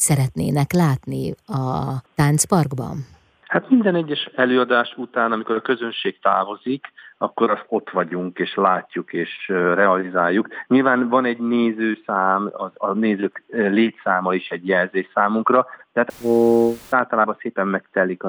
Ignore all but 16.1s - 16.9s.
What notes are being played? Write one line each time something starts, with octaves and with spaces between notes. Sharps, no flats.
A#2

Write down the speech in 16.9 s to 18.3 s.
általában szépen megtelik a